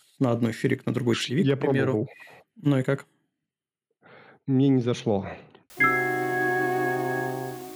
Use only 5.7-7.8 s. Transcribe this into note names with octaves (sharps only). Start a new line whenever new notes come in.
C3 D#4 F#4 E6 G#6 C7